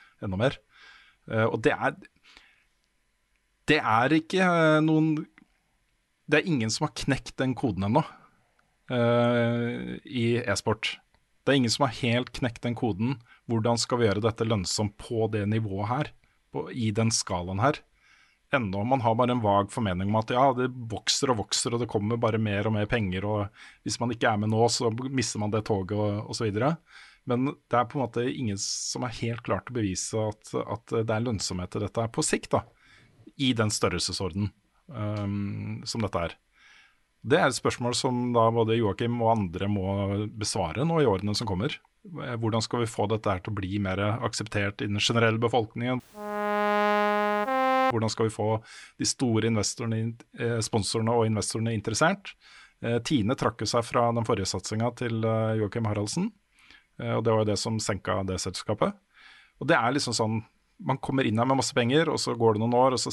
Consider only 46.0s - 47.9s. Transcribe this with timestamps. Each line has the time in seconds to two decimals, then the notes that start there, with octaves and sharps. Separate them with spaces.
46.15 G#3
47.46 C4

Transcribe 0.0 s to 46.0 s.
enda mer. Uh, og det er Det er ikke noen Det er ingen som har knekt den koden ennå uh, i e-sport. Det er ingen som har helt knekt den koden. Hvordan skal vi gjøre dette lønnsomt på det nivået her, på, i den skalaen her? Ennå man har bare en vag formening om at ja, det vokser og vokser, og det kommer bare mer og mer penger, og hvis man ikke er med nå, så mister man det toget, og osv. Men det er på en måte ingen som er helt klart å bevise at, at det er lønnsomhet i dette på sikt, da. I den størrelsesorden um, som dette er. Det er et spørsmål som da både Joakim og andre må besvare nå i årene som kommer. Hvordan skal vi få dette her til å bli mer akseptert i den generelle befolkningen?